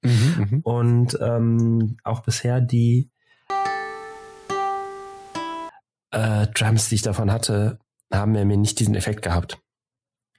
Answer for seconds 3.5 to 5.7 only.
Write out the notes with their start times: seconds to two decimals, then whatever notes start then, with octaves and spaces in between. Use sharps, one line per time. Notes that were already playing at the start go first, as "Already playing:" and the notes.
Already playing: G4
3.65 A4
4.50 G4
5.35 E4